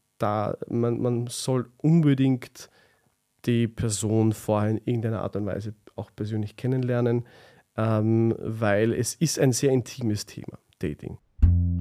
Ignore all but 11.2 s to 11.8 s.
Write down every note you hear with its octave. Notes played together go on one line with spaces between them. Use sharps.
F2